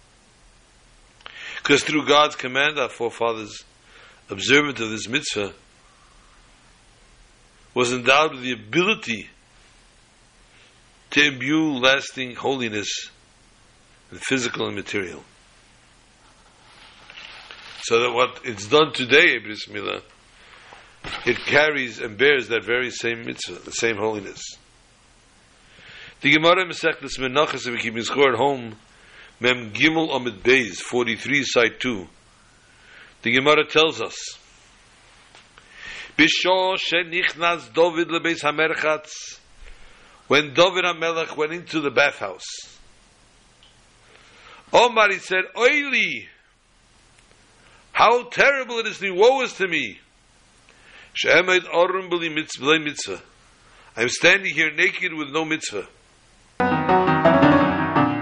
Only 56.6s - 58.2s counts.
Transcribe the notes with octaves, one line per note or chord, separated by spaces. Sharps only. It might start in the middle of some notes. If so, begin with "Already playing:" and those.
Already playing: F#2 B3 B4
D#3
F#2 F#3 F#4
D#3
F#2 E3 E4
C#4
D3 D#3 D4
C#4
F#2
D#3
A#2 D3 D4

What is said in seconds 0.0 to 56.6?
Because through God's command, our forefathers, observant of this mitzvah, was endowed with the ability to imbue lasting holiness in physical and material. So that what it's done today, Bris Milah, it carries and bears that very same mitzvah, the same holiness. The Gemara Masechtas Menachas, if we keep score at home, Mem Gimel Amid Beis, 43, side 2. The Gemara tells us, Bisho shenichnas David lebeis hamerchatz, when David HaMelech went into the bathhouse, Omar, he said, Oili, how terrible it is to woe is to me. I'm standing here naked with no mitzvah.